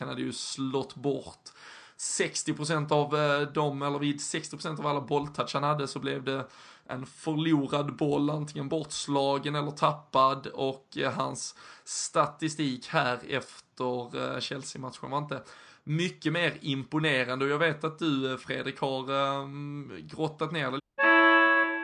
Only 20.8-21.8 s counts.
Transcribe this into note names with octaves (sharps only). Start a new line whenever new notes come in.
E4 C#5 A5